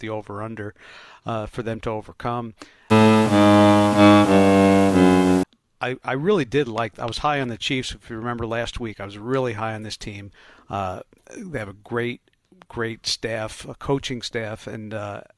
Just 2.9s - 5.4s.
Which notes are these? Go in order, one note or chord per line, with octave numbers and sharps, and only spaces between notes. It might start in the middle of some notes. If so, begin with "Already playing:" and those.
Already playing: A2
G#2
G#2
G2
F#2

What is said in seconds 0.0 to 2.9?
the over under uh, for them to overcome.